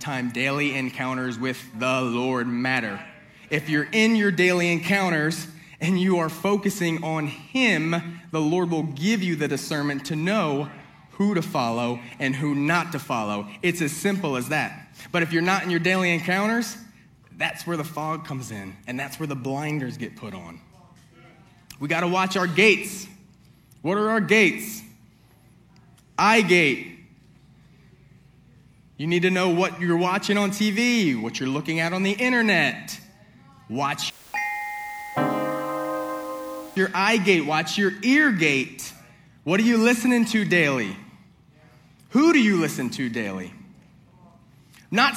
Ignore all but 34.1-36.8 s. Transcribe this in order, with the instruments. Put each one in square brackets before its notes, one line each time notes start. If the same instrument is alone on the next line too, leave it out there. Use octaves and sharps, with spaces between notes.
[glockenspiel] G#5 A#6 C7
[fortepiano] D3 C4 [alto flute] D#4 [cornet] C5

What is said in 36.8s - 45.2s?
your eye gate, watch your ear gate. What are you listening to daily? Who do you listen to daily? Not